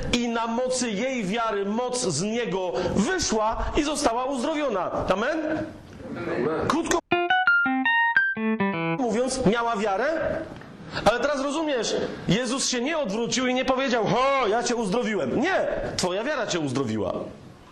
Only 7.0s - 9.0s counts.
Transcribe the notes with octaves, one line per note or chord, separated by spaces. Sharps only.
F4
F#5
F6
C4
A#5
G6
A3
G3
E3